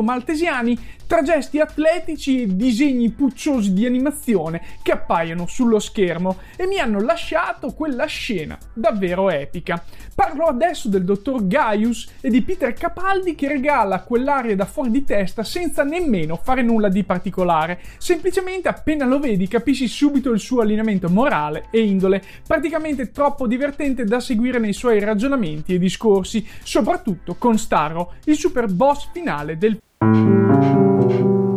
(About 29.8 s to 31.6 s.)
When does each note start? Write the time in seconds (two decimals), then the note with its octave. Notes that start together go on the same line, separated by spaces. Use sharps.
30.01 A2
30.26 G3
30.49 C#3
30.74 G3
30.98 B2
31.21 G3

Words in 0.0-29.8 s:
maltesiani tra gesti atletici e disegni pucciosi di animazione che appaiono sullo schermo e mi hanno lasciato quella scena davvero epica. Parlo adesso del dottor Gaius e di Peter Capaldi che regala quell'aria da fuori di testa senza nemmeno fare nulla di particolare. Semplicemente appena lo vedi capisci subito il suo allineamento morale e indole, praticamente troppo divertente da seguire nei suoi ragionamenti e discorsi, soprattutto con Starro, il super boss finale del